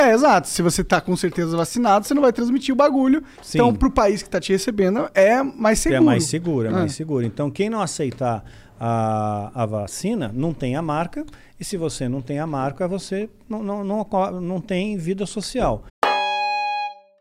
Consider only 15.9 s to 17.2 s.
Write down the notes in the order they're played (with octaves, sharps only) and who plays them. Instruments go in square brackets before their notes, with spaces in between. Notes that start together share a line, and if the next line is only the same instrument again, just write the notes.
[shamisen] G3 [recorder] G#5